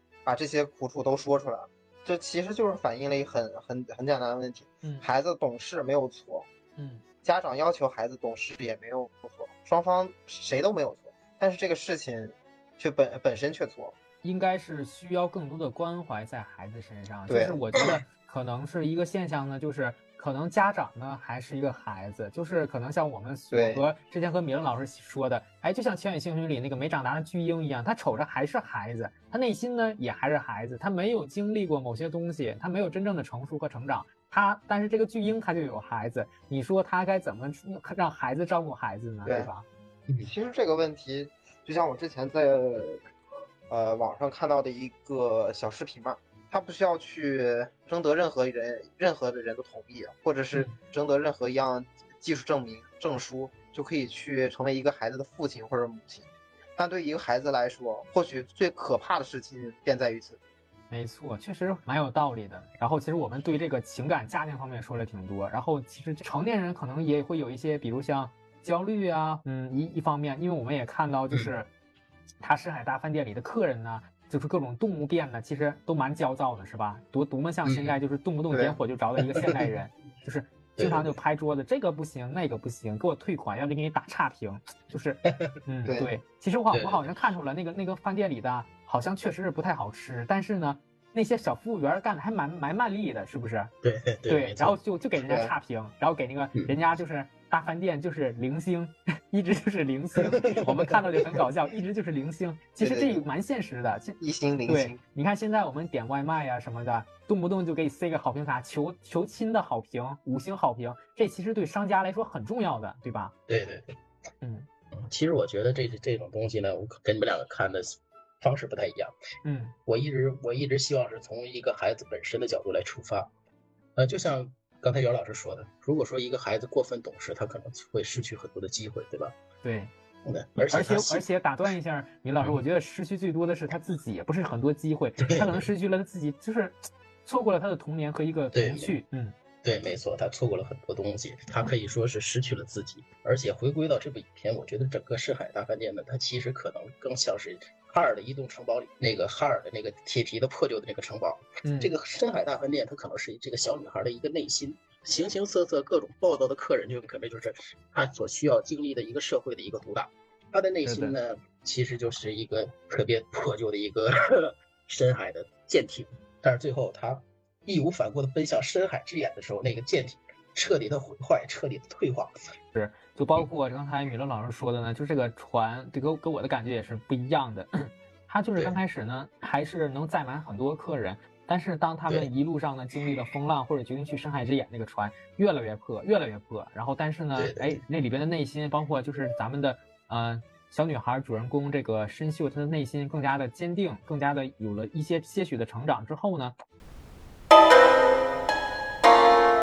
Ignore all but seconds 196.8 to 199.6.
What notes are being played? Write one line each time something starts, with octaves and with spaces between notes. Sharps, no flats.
G3 E4 D#5 A5
C#3 C4 B4
G#5
A3 A#3 C#4 F4